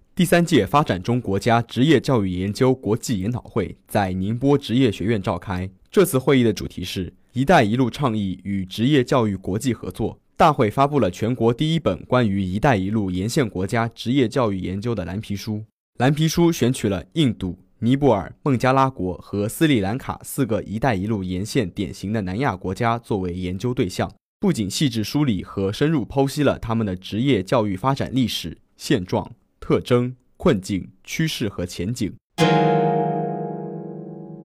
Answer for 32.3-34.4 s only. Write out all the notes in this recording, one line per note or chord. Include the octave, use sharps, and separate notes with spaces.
D#3 E3 F#3 G#3 F4 G#4